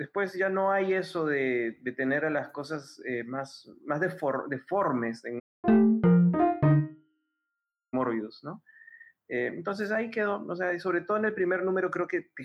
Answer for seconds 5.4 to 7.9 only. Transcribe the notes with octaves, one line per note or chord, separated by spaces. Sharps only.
F4
A3 G4
F3 A#4
D#4
F4
D3 D#4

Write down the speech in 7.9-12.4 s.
Morbius, ¿no? Eh, entonces ahí quedó, o sea, sobre todo en el primer número creo que te